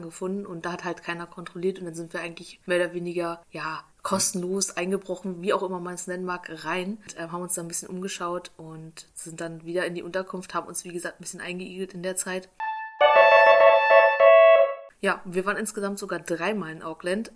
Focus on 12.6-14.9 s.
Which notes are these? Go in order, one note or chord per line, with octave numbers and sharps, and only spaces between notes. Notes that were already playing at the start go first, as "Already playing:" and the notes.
Already playing: A5
D5 F#5 A5
C#5 E5
C#5 E5
C#5 E5
C#5 E5 A5
C#5 E5
C#5 E5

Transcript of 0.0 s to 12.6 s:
gefunden und da hat halt keiner kontrolliert und dann sind wir eigentlich mehr oder weniger, ja, kostenlos eingebrochen, wie auch immer man es nennen mag, rein. Und, äh, haben uns da ein bisschen umgeschaut und sind dann wieder in die Unterkunft, haben uns, wie gesagt, ein bisschen eingeigelt in der Zeit.